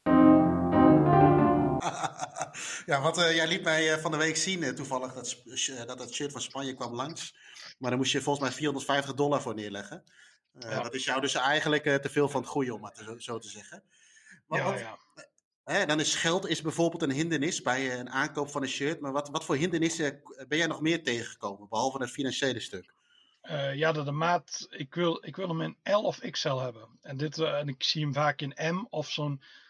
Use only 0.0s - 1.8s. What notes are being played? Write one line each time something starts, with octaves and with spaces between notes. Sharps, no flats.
F2 C4 D#4
C3
F2
F3
D2 C4 D#4
D3
D2 F4
G4
F3 D4 F4
D2 D4 F4
C3